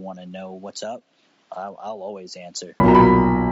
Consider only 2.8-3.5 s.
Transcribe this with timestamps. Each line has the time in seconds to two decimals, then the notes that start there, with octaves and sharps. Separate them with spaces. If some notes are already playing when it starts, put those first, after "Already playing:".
Already playing: B1 A#2 F#3 B5
2.88 A#5
2.95 B5